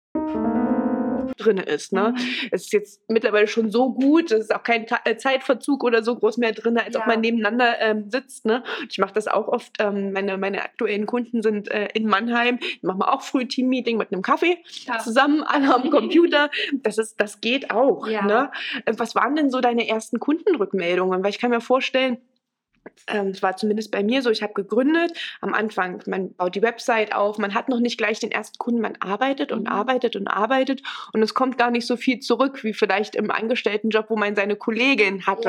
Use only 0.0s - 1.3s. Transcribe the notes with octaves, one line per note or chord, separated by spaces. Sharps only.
D#4
A3
A#3
B3
C4
C#4
C4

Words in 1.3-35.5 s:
drin ist. Ne? Mhm. Es ist jetzt mittlerweile schon so gut, es ist auch kein Ta äh, Zeitverzug oder so groß mehr drin, als ja. ob man nebeneinander ähm, sitzt. Ne? ich mache das auch oft. Ähm, meine, meine aktuellen Kunden sind äh, in Mannheim. Ich mache mal auch früh Team-Meeting mit einem Kaffee ja. zusammen, alle am Computer. Das, ist, das geht auch. Ne? Äh, was waren denn denn so deine ersten Kundenrückmeldungen? Weil ich kann mir vorstellen, ähm, es war zumindest bei mir so, ich habe gegründet. Am Anfang, man baut die Website auf, man hat noch nicht gleich den ersten Kunden, man arbeitet und mhm. arbeitet und arbeitet und es kommt gar nicht so viel zurück, wie vielleicht im Angestelltenjob, wo man seine Kollegin hatte.